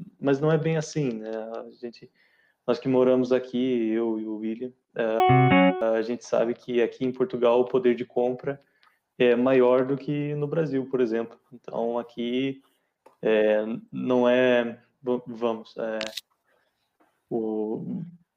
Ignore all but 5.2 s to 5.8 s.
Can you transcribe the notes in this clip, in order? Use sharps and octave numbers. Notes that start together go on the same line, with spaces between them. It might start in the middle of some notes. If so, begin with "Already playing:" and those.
Already playing: F#4
C3
F#3 C#4